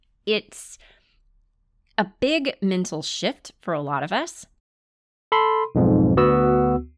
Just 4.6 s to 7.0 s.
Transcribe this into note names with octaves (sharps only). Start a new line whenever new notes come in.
A4 B5 C6
B1 F2 G#2
D2 B3 F#4 E6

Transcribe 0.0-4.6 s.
it's a big mental shift for a lot of us.